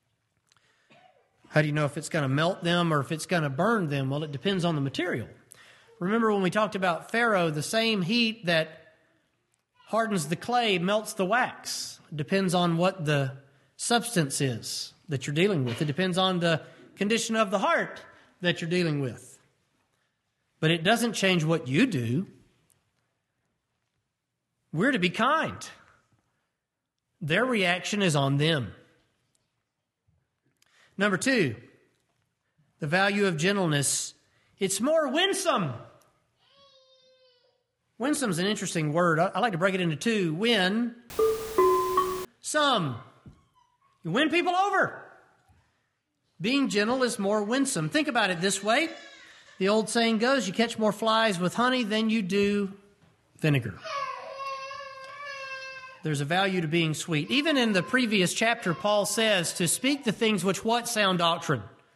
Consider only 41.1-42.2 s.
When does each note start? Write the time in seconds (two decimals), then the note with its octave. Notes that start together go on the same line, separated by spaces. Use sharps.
41.19 A4
41.58 F#4
41.97 C#6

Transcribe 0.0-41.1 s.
How do you know if it's going to melt them or if it's going to burn them? Well, it depends on the material. Remember when we talked about Pharaoh, the same heat that hardens the clay melts the wax. It depends on what the substance is that you're dealing with. It depends on the condition of the heart that you're dealing with. But it doesn't change what you do. We're to be kind. Their reaction is on them. Number two, the value of gentleness. It's more winsome. Winsome's an interesting word. I like to break it into two. Win